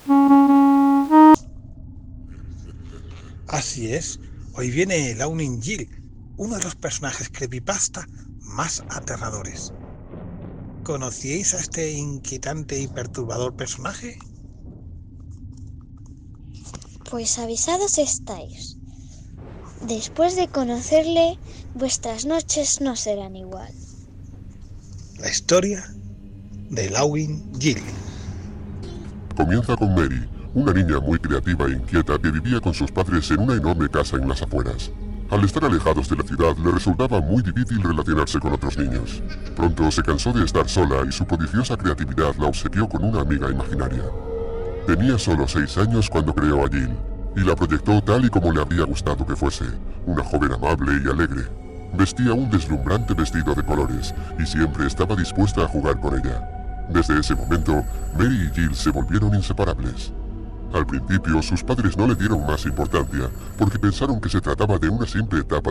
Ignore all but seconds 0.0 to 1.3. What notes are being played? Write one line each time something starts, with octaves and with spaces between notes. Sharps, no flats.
C#4
C#4
C#4
D#4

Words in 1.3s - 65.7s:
Así es. Hoy viene Launin Jill, uno de los personajes creepypasta más aterradores. ¿Conocíais a este inquietante y perturbador personaje? Pues avisados estáis. Después de conocerle, vuestras noches no serán igual. la historia de Lawin Jill. Comienza con Mary, una niña muy creativa e inquieta que vivía con sus padres en una enorme casa en las afueras. Al estar alejados de la ciudad le resultaba muy difícil relacionarse con otros niños. Pronto se cansó de estar sola y su prodigiosa creatividad la obsequió con una amiga imaginaria. Tenía solo seis años cuando creó a Jill, y la proyectó tal y como le habría gustado que fuese, una joven amable y alegre. Vestía un deslumbrante vestido de colores y siempre estaba dispuesta a jugar con ella. Desde ese momento, Mary y Jill se volvieron inseparables. Al principio sus padres no le dieron más importancia porque pensaron que se trataba de una simple etapa